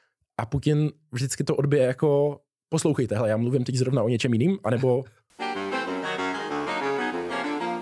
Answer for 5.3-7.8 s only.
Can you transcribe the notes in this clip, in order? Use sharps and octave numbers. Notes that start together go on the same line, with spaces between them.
F#3 A#3 D4 G4
G2
E3 A3 C4
F#2
D#3 F#3
F#2
D#3 G#3
D2
D3 F#3 A#3 D#4
C#3
F#3 B3 D#4 G#4
F2
C3 F3 A#3 C#4
D3
F3 A#3